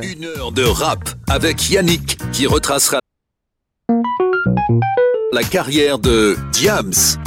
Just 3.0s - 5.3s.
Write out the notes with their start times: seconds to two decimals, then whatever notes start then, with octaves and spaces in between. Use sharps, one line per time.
3.89 A#3
4.04 B5
4.20 F#4
4.33 F6
4.46 B1
4.57 G#5
4.69 A#2
4.82 G5
4.97 B4
5.14 A4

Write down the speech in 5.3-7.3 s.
la carrière de Diams.